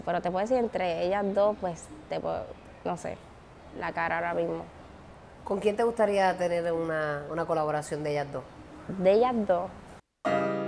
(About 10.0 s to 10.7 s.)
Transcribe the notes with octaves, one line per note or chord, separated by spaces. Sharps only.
C#3 E3 G3 D#5 F5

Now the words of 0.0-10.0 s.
Pero te puedo decir, entre ellas dos, pues, te puedo, no sé, la cara ahora mismo. ¿Con quién te gustaría tener una, una colaboración de ellas dos? De ellas dos,